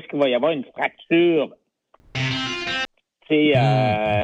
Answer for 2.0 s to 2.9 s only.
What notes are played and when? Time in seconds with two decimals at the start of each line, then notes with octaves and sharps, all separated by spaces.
2.15 C3
2.31 C4
2.46 F4
2.67 C4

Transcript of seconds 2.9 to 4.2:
euh,